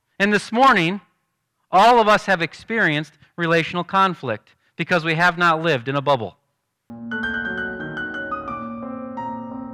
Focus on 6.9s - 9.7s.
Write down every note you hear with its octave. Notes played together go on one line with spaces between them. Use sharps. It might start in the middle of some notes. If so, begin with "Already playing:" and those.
Already playing: A#2
A3 F#6
G6
F#6
F#3 G6
F#6
D#3 G6
F#6
C#4 F#6
D#6
A#2 D6
C4
A#2 A#5
C4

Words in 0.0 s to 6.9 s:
And this morning, all of us have experienced relational conflict because we have not lived in a bubble.